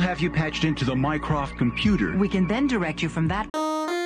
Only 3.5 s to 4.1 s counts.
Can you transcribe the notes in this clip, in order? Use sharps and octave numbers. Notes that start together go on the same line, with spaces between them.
D#4
F4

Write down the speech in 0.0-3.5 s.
have you patched into the Mycroft computer. We can then direct you from that